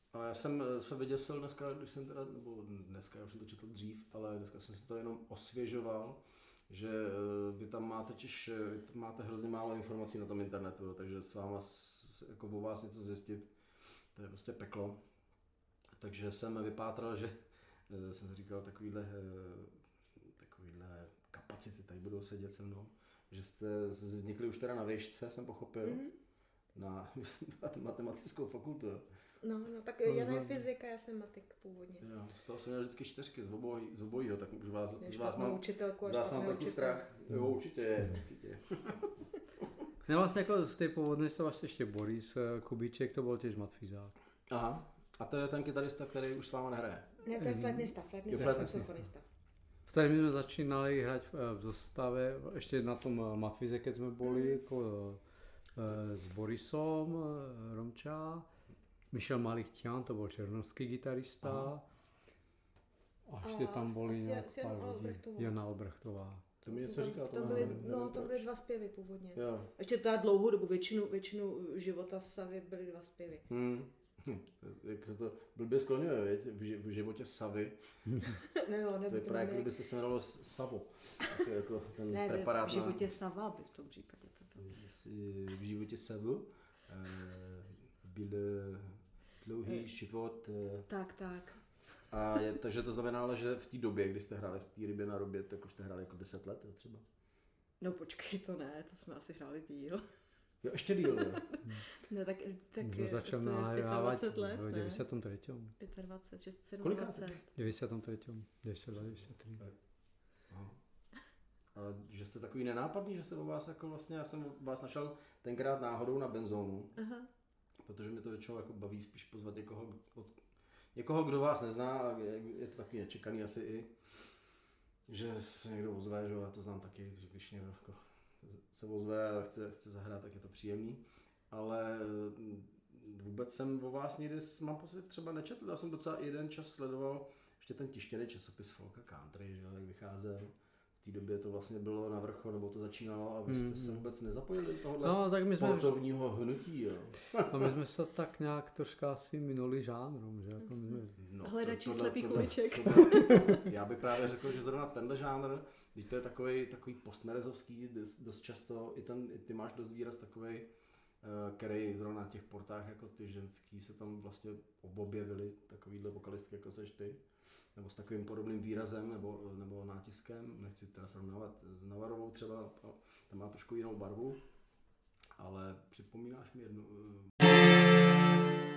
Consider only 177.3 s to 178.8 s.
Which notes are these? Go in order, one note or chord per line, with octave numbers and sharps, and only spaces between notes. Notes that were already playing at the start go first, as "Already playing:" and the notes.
D3 F3 A4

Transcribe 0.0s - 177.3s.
A já jsem eh, se vyděsil dneska, když jsem teda, nebo dneska, já už jsem to četl dřív, ale dneska jsem si to jenom osvěžoval, že eh, vy tam máte těž, eh, vy tam máte hrozně málo informací na tom internetu, takže s váma jako o vás něco zjistit, to je prostě peklo. Takže jsem vypátral, že jsem si říkal takovýhle, takovýhle kapacity tady budou sedět se mnou, že jste vznikli už teda na věžce, jsem pochopil, Mhm. na matematickou fakultu. Jo. No, no, tak No, Jana je no. fyzika, já jsem matik původně. Jo, z toho jsem měl vždycky čtyřky z, obojí, z obojího, tak už vás, z vás mám, učitelku z vás mám učitele. strach. Jo, určitě je, určitě je. Ne, vlastne ako z tej pôvodnej sa vlastne ešte Boris eh, Kubíček, to bol tiež matfizák. Aha, a to je ten kytarista, který už s váma nehraje. Ne, to je flatnista, flatnista, Jo, já jsem flatnista. saxofonista. Vtedy my sme začínali hrať v, v zostave, ešte na tom eh, Matvize, keď sme boli, ako, eh, s Borisom, eh, Romča, Michel Malichtian, to bol černovský gitarista. A A tam s Janou pár. Albrechtovou. Jana Albrechtová. To mi něco říká, to tam byly, nevím no, tam byly dva zpěvy původně. Jo. Ještě teda dlouhou dobu, většinu, většinu života Savy byly dva zpěvy. Hmm. Hm, Jak se to blbě skloňuje, věď? V, ži- v životě Savy. ne, jo, To nebo je to právě, ne, jako kdybyste se jmenovalo Savo. Jako, jako ten ne, preparát v životě Sava by v tom případě to bylo. na... V životě Savu eh, byl dlouhý život eh, Tak, tak. A je, takže to znamená, že v té době, kdy jste hráli v té rybě na robě, tak už jste hráli jako 10 let jo, třeba. No počkej, to ne, to jsme asi hráli díl. Jo, ještě díl, jo. Ne, tak, tak je- začal to je nahrávať 25 let, v ne? 93. 25, 6, Kolika? 27. 93. 92, 93. Aha. Ale že jste takový nenápadný, že se o vás jako vlastně, já jsem vás našel tenkrát náhodou na benzónu, Aha. Protože mě to většinou jako baví spíš pozvat někoho, od, někoho, kdo vás nezná a je, je to takový nečekaný asi i, že se někdo ozve, že já to znám taky, že když někdo jako se ozve a chce, chce zahrát, tak je to příjemný, ale mm, vůbec jsem o vás někdy, mám pocit, třeba nečetl, já jsem docela jeden čas sledoval ještě ten tištěný časopis Folka Country, že jak vycházel té době to vlastně bylo na vrchu, nebo to začínalo a vy jste se Mm. vůbec nezapojili do tohohle No, tak my jsme, sportovního hnutí, jo. a my jsme se tak nějak troška asi minuli žánrům, že jako my jsme, No, Hledači slepých uliček. Já bych právě řekl, že zrovna tenhle žánr, když to je takový, takový postmerezovský, dost, často, i, ten, i ty máš dost výraz takový, který zrovna na těch portách jako ty ženský se tam vlastně objevily takovýhle vokalistky jako seš ty, nebo s takovým podobným výrazem nebo, nebo nátiskem, nechci teda srovnávat s Navarovou třeba, a ta má trošku jinou barvu, ale připomínáš mi jednu,